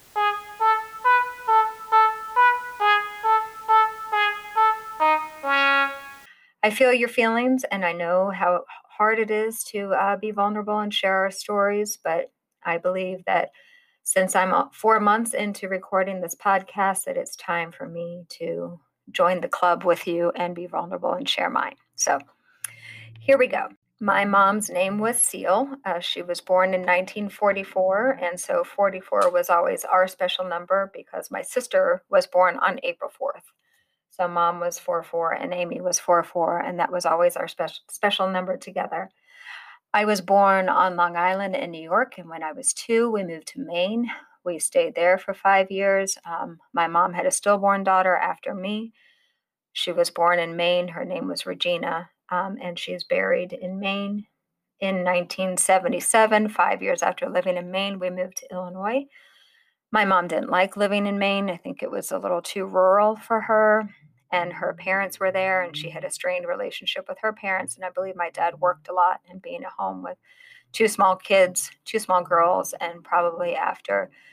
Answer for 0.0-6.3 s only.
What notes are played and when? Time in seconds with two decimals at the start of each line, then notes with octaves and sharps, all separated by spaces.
0.16 G#4
0.61 A4
1.05 B4
1.48 A4
1.93 A4
2.36 B4
2.81 G#4
3.24 A4
3.69 A4
4.13 G#4
4.56 A4
5.01 D#4
5.44 C#4